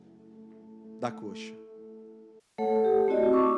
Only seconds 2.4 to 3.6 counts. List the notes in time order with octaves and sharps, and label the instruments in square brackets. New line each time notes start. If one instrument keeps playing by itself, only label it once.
[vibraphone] A3 A4 C#5 F#5
G4
A3 C4 E4 F#4 D5 D#5
A5 C#6 D6 E6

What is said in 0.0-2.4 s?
da coxa.